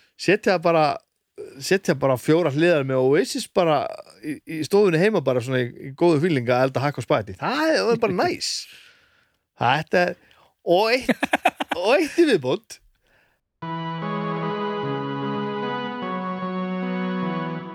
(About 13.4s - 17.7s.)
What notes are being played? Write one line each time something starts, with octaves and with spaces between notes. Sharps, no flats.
E3 B4
G#3 C#5
C#5
G#3 B4
C#3
G#3
B3
F#3 C#5
F#3
B3
E3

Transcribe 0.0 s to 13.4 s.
setja bara setja bara fjóra hliðar með Oasis bara í, í stofunni heima bara svona í, í góðu fílinga að elda hakk og spæti það er- það er bara næs þetta er og eitt, og eitt í viðbútt